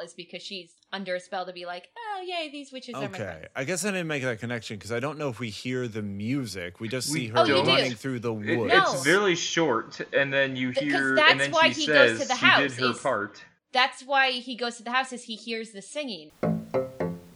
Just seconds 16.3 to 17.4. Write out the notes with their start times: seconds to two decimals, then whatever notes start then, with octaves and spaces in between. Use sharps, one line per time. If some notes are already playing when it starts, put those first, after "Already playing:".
16.43 A1
16.74 C3
17.01 F2